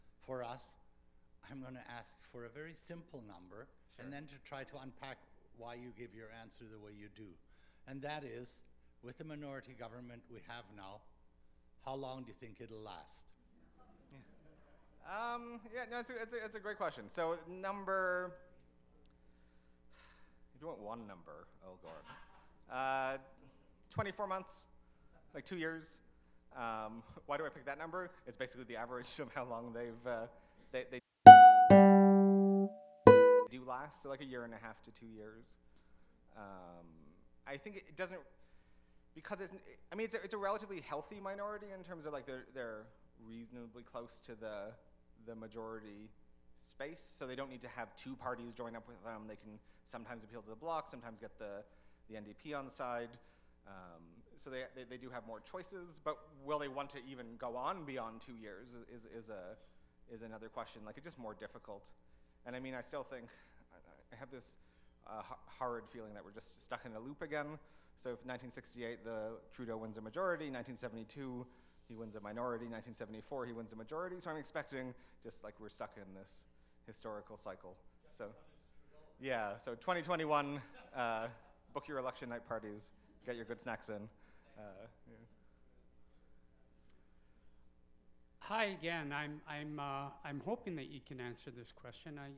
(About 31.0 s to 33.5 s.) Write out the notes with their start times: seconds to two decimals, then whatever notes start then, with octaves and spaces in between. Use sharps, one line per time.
31.26 F#5
31.70 G3
33.07 B4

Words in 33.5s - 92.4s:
do last, so like a year and a half to two years. Um, I think it doesn't because it's I mean it's a, it's a relatively healthy minority in terms of like they're they're reasonably close to the the majority space, so they don't need to have two parties join up with them. They can sometimes appeal to the bloc, sometimes get the the NDP on the side. Um, so they, they, they do have more choices, but will they want to even go on beyond two years is, is, a, is another question. Like, it's just more difficult. And I mean, I still think, I, I have this uh, horrid feeling that we're just stuck in a loop again. So if 1968, the Trudeau wins a majority, 1972, he wins a minority, 1974, he wins a majority. So I'm expecting just like we're stuck in this historical cycle. So, yeah, so 2021, uh, book your election night parties, get your good snacks in. Uh, yeah. Hi again. I'm I'm uh, I'm hoping that you can answer this question. I,